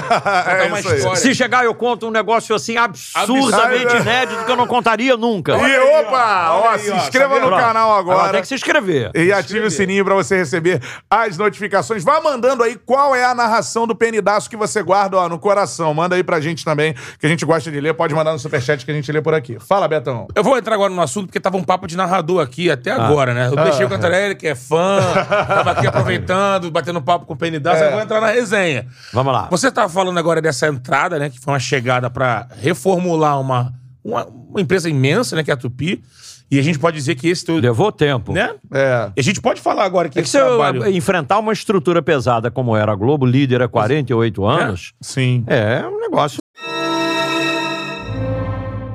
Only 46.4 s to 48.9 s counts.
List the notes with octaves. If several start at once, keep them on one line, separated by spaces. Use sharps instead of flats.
D3 G3 E4 A#4 E6 A#6
A1 G2 C4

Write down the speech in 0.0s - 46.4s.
Contar É uma isso história. Se chegar, eu conto um negócio assim absurdamente inédito que eu não contaria nunca. E aí, opa, ó. ó, se ó, inscreva no canal agora. tem que se inscrever. E ative o sininho pra você receber as notificações. Vá mandando aí qual é a narração do penidaço que você guarda ó, no coração. Manda aí pra gente também, que a gente gosta de ler. Pode mandar no superchat que a gente lê por aqui. Fala, Betão. Eu vou entrar agora no assunto, porque tava um papo de narrador aqui até Ah. agora, né? Eu deixei o Cantarelli, que é fã, tava aqui aproveitando, batendo papo com o PNDAS, É. eu vou entrar na resenha. Vamos lá. Você tava falando agora dessa entrada, né? Que foi uma chegada pra reformular uma, uma, uma empresa imensa, né? Que é a Tupi. E a gente pode dizer que esse teu... Levou tempo. Né? É. E a gente pode falar agora que É que se eu trabalho... enfrentar uma estrutura pesada como era a Globo, líder há 48 anos, Sim. é, um negócio.